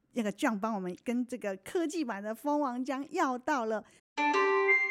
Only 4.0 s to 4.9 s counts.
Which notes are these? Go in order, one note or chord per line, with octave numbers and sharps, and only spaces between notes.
D4
G4 C6
C7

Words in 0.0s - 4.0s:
那个 John 帮我们跟这个科技版的蜂王浆要到了